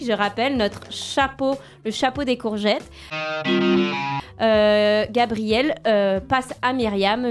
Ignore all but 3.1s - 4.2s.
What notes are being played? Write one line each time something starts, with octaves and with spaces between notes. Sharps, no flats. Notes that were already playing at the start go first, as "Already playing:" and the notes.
Already playing: D#3
D#3 G3 C4 F4
D#3
D3
C#3